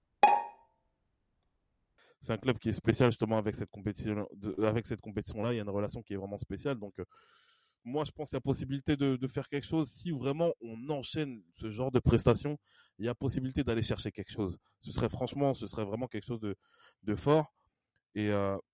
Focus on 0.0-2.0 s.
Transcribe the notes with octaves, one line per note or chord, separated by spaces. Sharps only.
G#5 A#5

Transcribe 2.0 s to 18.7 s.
c'est un club qui est spécial justement avec cette compétition, avec cette compétition-là. Il y a une relation qui est vraiment spéciale. Donc, euh, moi, je pense qu'il y a possibilité de, de, faire quelque chose. Si vraiment on enchaîne ce genre de prestations, il y a possibilité d'aller chercher quelque chose. Ce serait franchement, ce serait vraiment quelque chose de, de fort. Et euh,